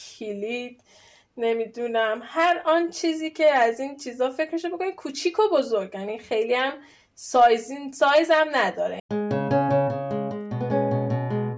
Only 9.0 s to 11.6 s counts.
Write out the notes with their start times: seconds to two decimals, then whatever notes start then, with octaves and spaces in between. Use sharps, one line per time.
9.11 G#3
9.31 C#3
9.51 C#3 C#4
9.70 C#3
9.90 C#3
10.11 G#3
10.31 G#3
10.51 B2
10.60 B3
10.70 G#3 C#4
10.91 B2
11.10 B2
11.30 G#3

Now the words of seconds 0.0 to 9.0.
کلید، نمی‌دونم هر آن چیزی که از این چیزا فکرشو بکنید کوچیک و بزرگ. یعنی خیلی هم سایزین سایز هم نداره.